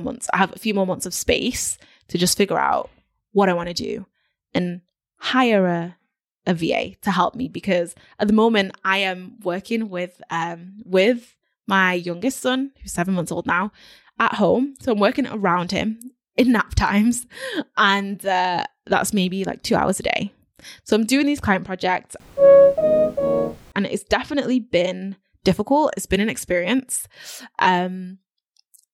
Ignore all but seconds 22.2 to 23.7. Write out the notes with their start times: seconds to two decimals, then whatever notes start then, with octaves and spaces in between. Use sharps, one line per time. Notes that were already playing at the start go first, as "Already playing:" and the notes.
22.38 F#2 D#3 F#3 C#5
22.76 F2 D#3 G#3 B3 D#5
23.15 F2 D#3 A#3 C#5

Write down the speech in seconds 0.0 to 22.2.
months. I have a few more months of space to just figure out what I want to do and hire a a VA to help me because at the moment I am working with um with my youngest son who's 7 months old now at home so I'm working around him in nap times and uh, that's maybe like 2 hours a day so I'm doing these client projects